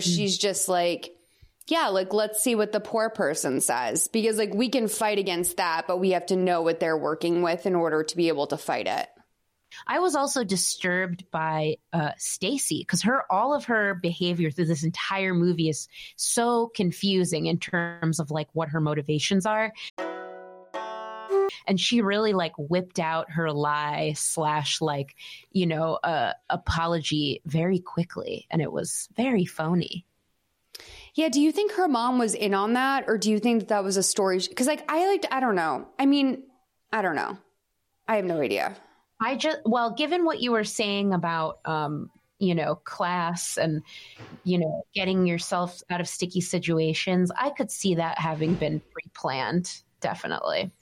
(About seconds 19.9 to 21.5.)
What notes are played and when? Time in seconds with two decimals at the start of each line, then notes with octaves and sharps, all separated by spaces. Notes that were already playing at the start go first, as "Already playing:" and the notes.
19.98 F#3 E4 B4
20.74 F#3 A3
21.30 G4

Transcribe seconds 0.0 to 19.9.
she's just like, yeah, like let's see what the poor person says because like we can fight against that, but we have to know what they're working with in order to be able to fight it. I was also disturbed by uh, Stacy because her all of her behavior through this entire movie is so confusing in terms of like what her motivations are,